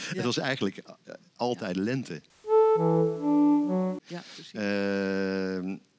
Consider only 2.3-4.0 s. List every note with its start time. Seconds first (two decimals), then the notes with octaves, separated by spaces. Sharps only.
2.47 A4
2.78 E3
3.16 D4
3.64 F#3